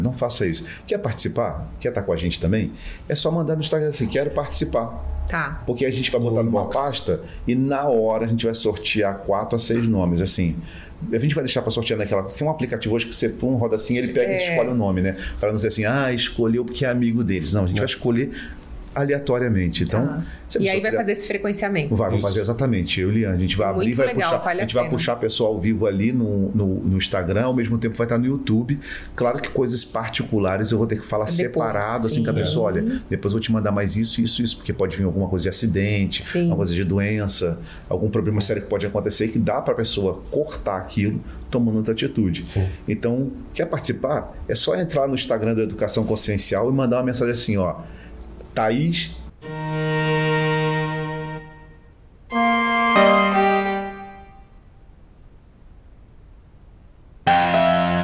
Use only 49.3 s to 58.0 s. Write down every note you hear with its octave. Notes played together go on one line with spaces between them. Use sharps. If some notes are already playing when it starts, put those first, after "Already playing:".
D#3 A#4
A#3 C6
G3 D#5
G4
F2 G5
E5